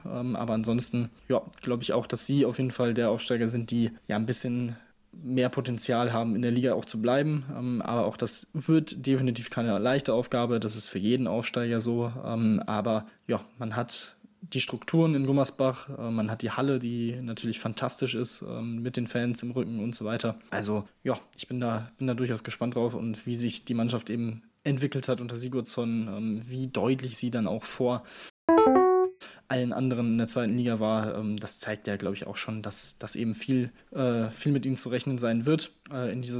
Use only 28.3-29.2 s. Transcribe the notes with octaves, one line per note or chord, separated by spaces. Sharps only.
E4
A4
C4
F#4